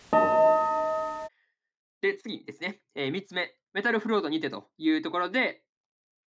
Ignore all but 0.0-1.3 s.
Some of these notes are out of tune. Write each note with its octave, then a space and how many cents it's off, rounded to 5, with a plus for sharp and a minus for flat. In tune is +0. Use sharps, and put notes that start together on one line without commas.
D#5 +25 A5 +45